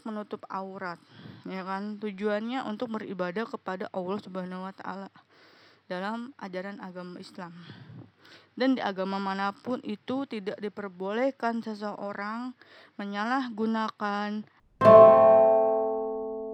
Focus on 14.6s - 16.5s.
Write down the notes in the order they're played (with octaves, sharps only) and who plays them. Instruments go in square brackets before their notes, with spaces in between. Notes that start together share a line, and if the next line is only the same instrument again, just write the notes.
[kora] A3 C4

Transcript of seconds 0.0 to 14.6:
menutup aurat, ya kan? Tujuannya untuk beribadah kepada Allah Subhanahu wa taala dalam ajaran agama Islam dan di agama mana pun itu tidak diperbolehkan seseorang menyalahgunakan